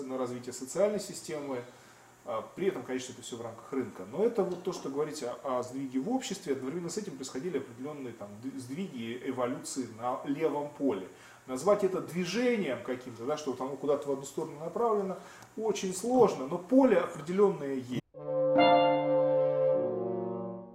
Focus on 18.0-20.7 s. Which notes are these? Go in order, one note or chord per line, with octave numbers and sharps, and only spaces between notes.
D3 C5
D4 F5
A#2 F#3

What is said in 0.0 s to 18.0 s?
на развитие социальной системы, а, при этом, конечно, это все в рамках рынка. Но это вот то, что говорите о, о сдвиге в обществе, одновременно с этим происходили определенные там, сдвиги, эволюции на левом поле назвать это движением каким-то, да, что оно куда-то в одну сторону направлено, очень сложно, но поле определенное есть.